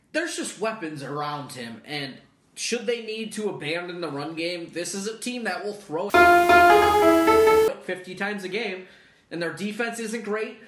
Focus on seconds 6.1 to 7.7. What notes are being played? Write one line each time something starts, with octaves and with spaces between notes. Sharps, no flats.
F4
F4
G#4
G#4
E4
A4
A4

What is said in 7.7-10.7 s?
it 50 times a game, and their defense isn't great.